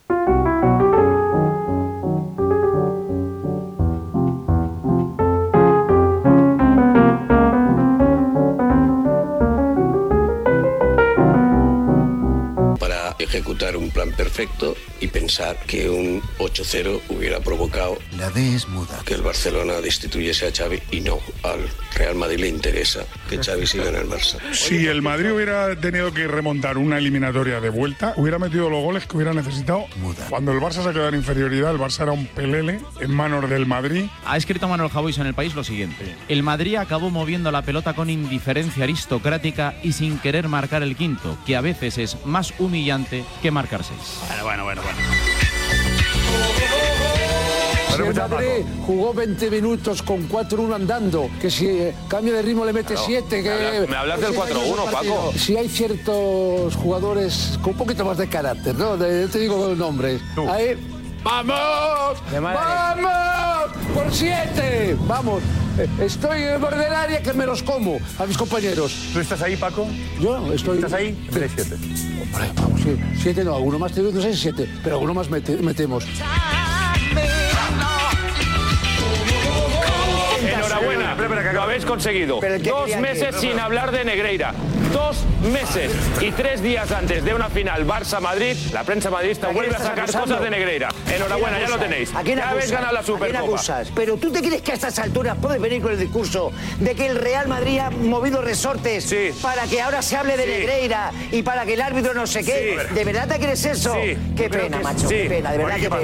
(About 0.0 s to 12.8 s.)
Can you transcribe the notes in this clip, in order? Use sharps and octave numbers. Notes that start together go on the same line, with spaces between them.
F4
C2 F#4
E4
B2 F#3 F#4
G4
A4
F#2 G#4
D#3 F#3
F#2
D#3 F#3
F#2 G4
G#4
G4
D3 F#3
F#2
D3 F#3
E2
C3 F3
E2
C3 F3
F2 A4
C#3 F3 G#4
F2 G4
C#3 F3 C#4
C#2 C4
B3
C3 F3 A#3
C#2 A#3
B3
C3 F3
C4
D#2 C#4
C4
D3 F#3 C#4
B3
D#2 C4
C4
D3 F#3 D4
D4
D2 A#3
C#4
C3 E3 F#4
G4
D2 G#4
A#4
C3 E3 B4
C5
C2 B4
A#4
C3 D#3 F#3 F4
B3
C2
C3 D#3 F#3
C2
B2 F#3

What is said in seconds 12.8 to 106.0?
para ejecutar un plan perfecto y pensar que un 8-0 hubiera provocado La D es muda. que el Barcelona destituyese a Xavi y no, al Real Madrid le interesa que Xavi siga en el Barça. Si el Madrid hubiera tenido que remontar una eliminatoria de vuelta, hubiera metido los goles que hubiera necesitado. Cuando el Barça se quedó en inferioridad, el Barça era un pelele en manos del Madrid. Ha escrito Manuel Javois en el país lo siguiente. El Madrid acabó moviendo la pelota con indiferencia aristocrática y sin querer marcar el quinto, que a veces es más humillante que marcar seis. Bueno, bueno, bueno. bueno. Si el Madrid jugó 20 minutos con 4-1 andando, que si eh, cambio de ritmo le mete Claro. 7, que... Me hablas- me hablas del ese año 4-1, es un partido. Paco. Si hay ciertos jugadores con un poquito más de carácter, ¿no? De- yo te digo los nombres. Ahí... ¡Vamos! ¡Vamos! ¡Por 7! ¡Vamos! Eh, Estoy en el borde del área que me los como a mis compañeros. ¿Tú estás ahí, Paco? Yo estoy... ¿Estás ahí? Sí. 7 Hombre, vamos, sí. Siete no, alguno más no sé si siete, pero alguno más mete- metemos. Lo habéis conseguido. Pero ¿qué Dos meses sin hablar de Negreira. Dos meses y tres días antes de una final Barça-Madrid, la prensa madridista ¿A quién vuelve a sacar cosas de Negreira. Enhorabuena, ¿A ya lo tenéis. ¿A quién ya habéis ganado la ¿A quién Supercopa. Pero tú te crees que a estas alturas puedes venir con el discurso de que el Real Madrid ha movido resortes para que ahora se hable de Sí. Negreira y para que el árbitro no sé qué. Sí. ¿De verdad te crees eso? Qué pena, macho, qué pena, de verdad Oye, qué ¿qué pasa?